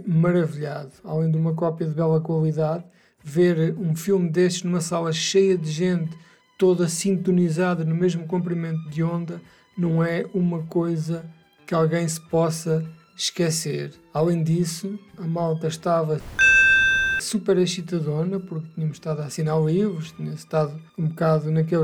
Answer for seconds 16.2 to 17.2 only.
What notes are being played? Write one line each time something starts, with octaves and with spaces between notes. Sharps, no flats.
G6 E7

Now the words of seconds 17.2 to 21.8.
super excitadona porque tínhamos estado a assinar livros, tinha estado um bocado naquele